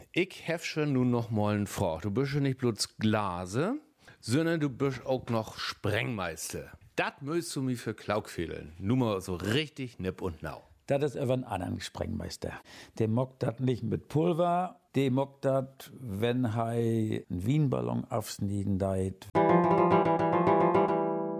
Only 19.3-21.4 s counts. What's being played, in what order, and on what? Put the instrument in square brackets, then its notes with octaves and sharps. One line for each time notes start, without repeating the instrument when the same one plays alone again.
[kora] E3 G3
F3
E3
G3
F3
E3 G3
E3 G3
E3 G3
F3 A3
E3 G3
F3
E3 G3
E3 G3